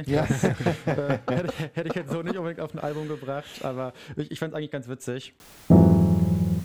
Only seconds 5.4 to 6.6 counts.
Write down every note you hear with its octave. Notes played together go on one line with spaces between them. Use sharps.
F2 G#2 E3 F#3